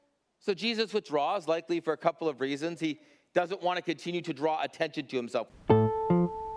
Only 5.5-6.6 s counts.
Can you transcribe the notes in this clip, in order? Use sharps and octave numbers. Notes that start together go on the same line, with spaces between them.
A2 A4
F3